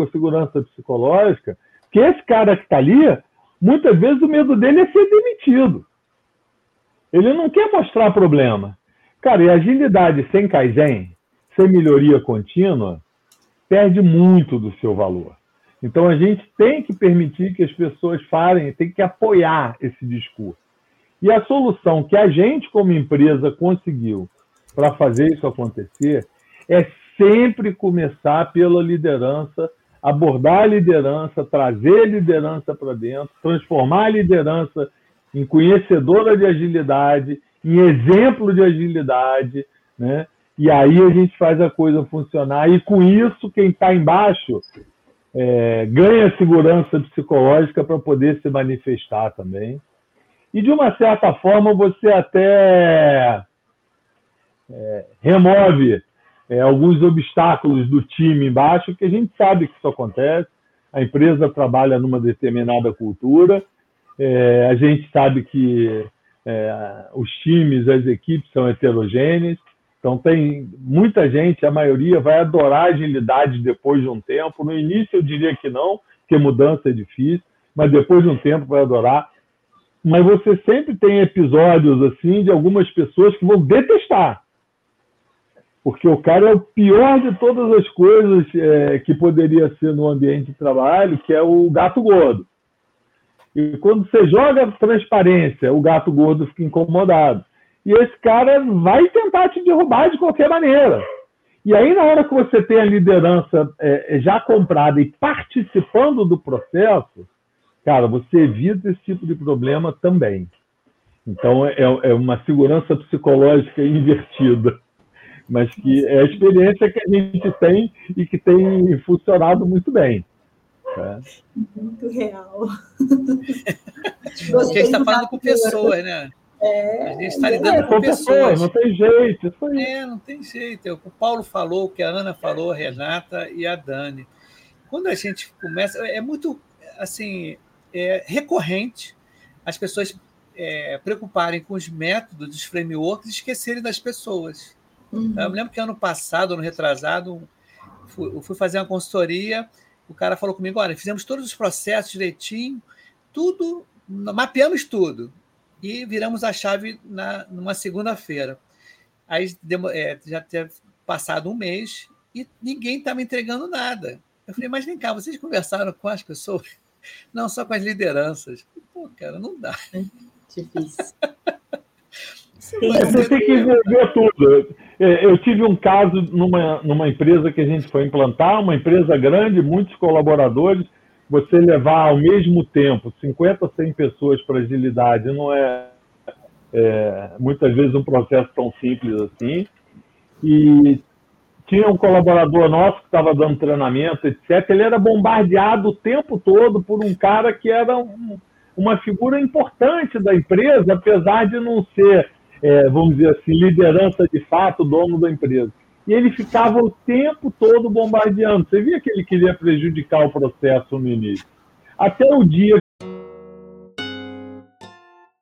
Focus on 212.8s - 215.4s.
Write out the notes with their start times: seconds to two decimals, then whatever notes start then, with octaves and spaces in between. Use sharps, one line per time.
213.00 D#2 F#3
213.98 G2 C4 G#4 F#5
214.81 F4 A5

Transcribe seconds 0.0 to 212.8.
a segurança psicológica, que esse cara que está ali, muitas vezes o medo dele é ser demitido. Ele não quer mostrar problema. Cara, e agilidade sem Kaizen, sem melhoria contínua, perde muito do seu valor. Então a gente tem que permitir que as pessoas falem, tem que apoiar esse discurso. E a solução que a gente, como empresa, conseguiu para fazer isso acontecer é sempre começar pela liderança, abordar a liderança, trazer a liderança para dentro, transformar a liderança em conhecedora de agilidade, em exemplo de agilidade, né? E aí a gente faz a coisa funcionar. E com isso, quem está embaixo é, ganha segurança psicológica para poder se manifestar também. E de uma certa forma você até é, remove é, alguns obstáculos do time embaixo, que a gente sabe que isso acontece. A empresa trabalha numa determinada cultura, é, a gente sabe que é, os times, as equipes são heterogêneas, então tem muita gente, a maioria vai adorar agilidade depois de um tempo. No início eu diria que não, porque mudança é difícil, mas depois de um tempo vai adorar mas você sempre tem episódios assim de algumas pessoas que vão detestar. Porque o cara é o pior de todas as coisas é, que poderia ser no ambiente de trabalho, que é o gato gordo. E quando você joga transparência, o gato gordo fica incomodado. E esse cara vai tentar te derrubar de qualquer maneira. E aí, na hora que você tem a liderança é, já comprada e participando do processo, cara, você evita esse tipo de problema também. Então, é, é uma segurança psicológica invertida, mas que é a experiência que a gente tem e que tem funcionado muito bem. Tá? Muito real. Porque a gente está falando com pessoas, né? É, a gente está lidando é, com, com pessoas. pessoas. Não tem jeito. Isso aí. É, não tem jeito. É o que o Paulo falou, o que a Ana falou, a Renata e a Dani. Quando a gente começa, é muito assim, é, recorrente as pessoas é, preocuparem com os métodos dos frameworks e esquecerem das pessoas. Uhum. Eu me lembro que ano passado, ano retrasado, fui, eu fui fazer uma consultoria, o cara falou comigo, olha, fizemos todos os processos direitinho, tudo, mapeamos tudo, e viramos a chave na, numa segunda-feira. Aí é, já tinha passado um mês e ninguém estava entregando nada. Eu falei, mas vem cá, vocês conversaram com as pessoas? Não, só com as lideranças. Pô, cara, não dá. É difícil. Você tem que envolver tudo. Eu tive um caso numa, numa empresa que a gente foi implantar, uma empresa grande, muitos colaboradores. Você levar ao mesmo tempo 50, 100 pessoas para agilidade não é, é muitas vezes um processo tão simples assim. E tinha um colaborador nosso que estava dando treinamento, etc. Ele era bombardeado o tempo todo por um cara que era um, uma figura importante da empresa, apesar de não ser, é, vamos dizer assim, liderança de fato, dono da empresa. E ele ficava o tempo todo bombardeando. Você via que ele queria prejudicar o processo no início. Até o dia